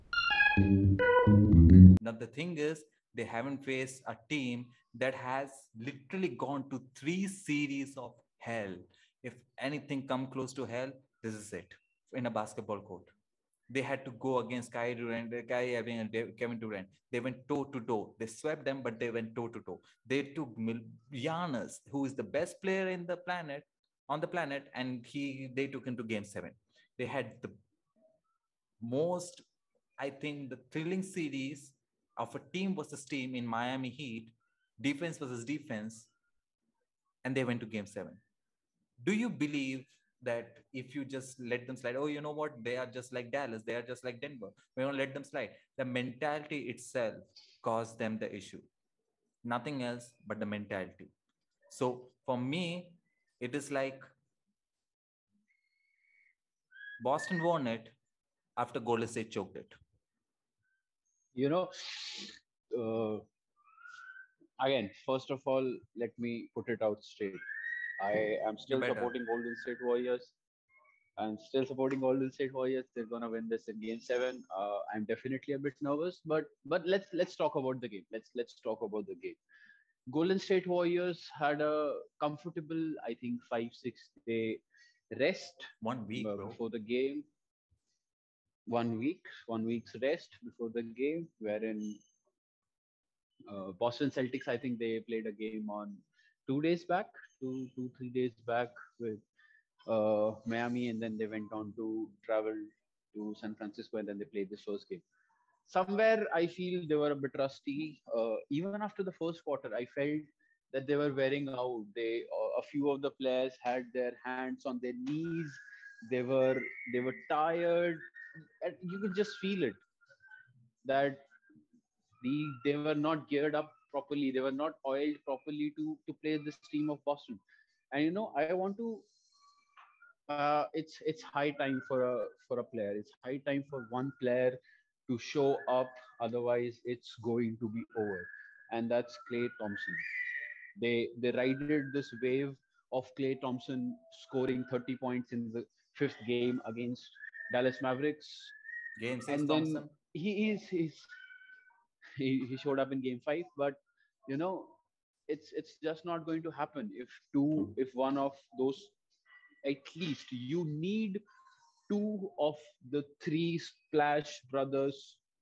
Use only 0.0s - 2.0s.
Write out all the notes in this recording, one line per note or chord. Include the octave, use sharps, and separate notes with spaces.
F6
G#5
G2
B4
G#2
E2
F#2